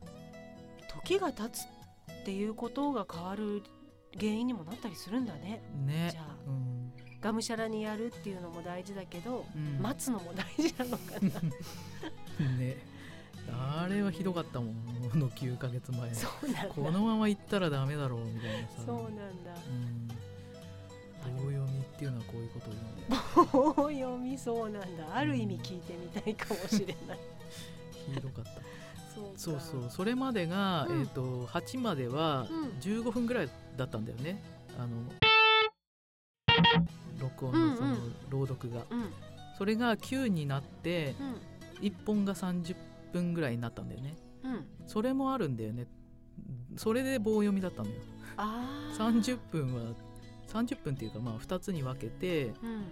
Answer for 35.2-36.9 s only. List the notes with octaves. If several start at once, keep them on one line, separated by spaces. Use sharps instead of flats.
A4
A#4
A#4